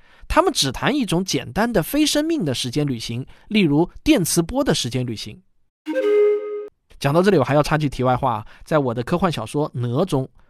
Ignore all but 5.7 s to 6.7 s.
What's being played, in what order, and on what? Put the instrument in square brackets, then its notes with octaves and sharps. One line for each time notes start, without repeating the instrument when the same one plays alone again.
[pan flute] D#4
C5
G#4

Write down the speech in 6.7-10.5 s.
讲到这里，我还要插句题外话，在我的科幻小说《哪》中，